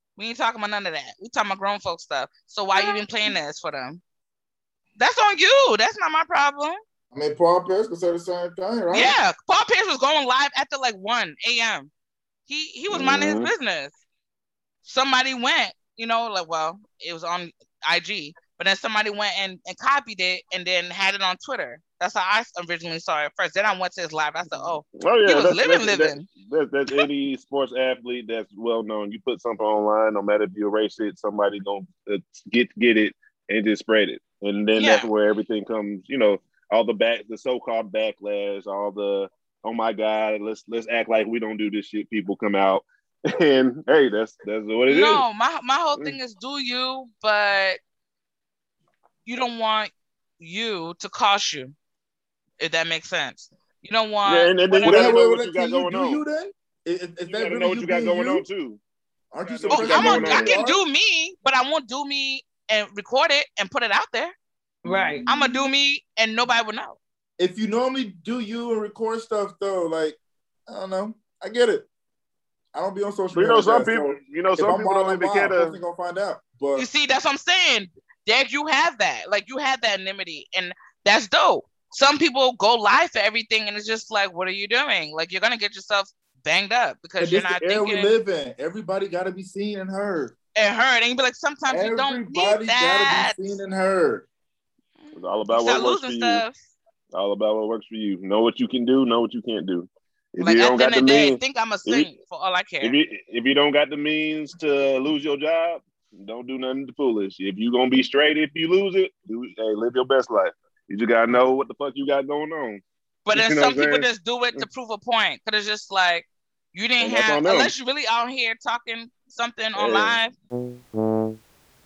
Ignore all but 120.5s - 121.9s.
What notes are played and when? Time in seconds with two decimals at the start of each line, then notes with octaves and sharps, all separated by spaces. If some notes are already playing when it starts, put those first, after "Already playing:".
Already playing: B2
120.94 A2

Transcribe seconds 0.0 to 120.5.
We ain't talking about none of that. We talking about grown folk stuff. So why you been playing this for them? That's on you. That's not my problem. I mean, Paul Pierce could say the same thing, right? Yeah, Paul Pierce was going live after like 1 a.m. He he was minding Mhm. his business. Somebody went, you know, like well, it was on IG, but then somebody went and, and copied it and then had it on Twitter. That's how I originally saw it first. Then I went to his live. I said, "Oh, Oh yeah, he was that's, living, that's, living." That's, that's, that's any sports athlete that's well known. You put something online, no matter if you erase it, somebody gonna uh, get get it and just spread it, and then that's where everything comes. You know, all the back, the so-called backlash, all the oh my god, let's let's act like we don't do this shit. People come out, and hey, that's that's what it is. no, my my whole Mm. thing is do you, but you don't want you to cost you. If that makes sense. You don't want Yeah, and then you whatever- gotta know what you got can going do on. you then? Is, is You that really know what you got going you? on too. Aren't you Oh, Oh, supposed I'm to on, I can are? do me, but I won't do me and record it and put it out there. Right. I'm gonna do me and nobody will know. If you normally do you and record stuff though, like I don't know, I get it. I don't be on social But you know, some people, so you know, some I'm people don't even care folks to. ain't gonna find out. You see, that's what I'm saying. Derek, you have that. Like you have that anonymity, and that's dope. Some people go live for everything, and it's just like, what are you doing? Like you're gonna get yourself banged up because and you're not the era we thinking live in. Everybody got to be seen and heard. and heard. And you be like, sometimes you don't Everybody need that. got to be seen and heard. It's all about start what works for losing you. stuff. All about what works for you. Know what you can do. Know what you can't do. If Like you don't the got end the of the day, means, think I'm a you- saint for all I care. if you if you don't got the means to lose your job, don't do nothing foolish. If you gonna be straight, if you lose it, do, hey, live your best life. You just gotta know what the fuck you got going on. But then You know some people saying? just do it to prove a point. Cause it's just like you didn't And that's have unless you really out here talking something on live.